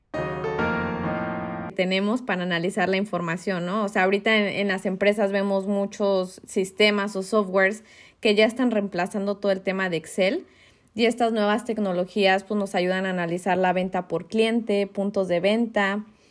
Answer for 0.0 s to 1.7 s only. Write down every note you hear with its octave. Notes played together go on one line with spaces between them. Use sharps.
D#2 C#3 F#3 D#4 D#5
A4
F#1 F2 D#3 A3 A#3 D#4 A#4
A2 F3 C4 D#4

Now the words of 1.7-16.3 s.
tenemos para analizar la información, ¿no? O sea, ahorita en, en, las empresas vemos muchos sistemas o softwares que ya están reemplazando todo el tema de Excel. Y estas nuevas tecnologías pues, nos ayudan a analizar la venta por cliente, puntos de venta,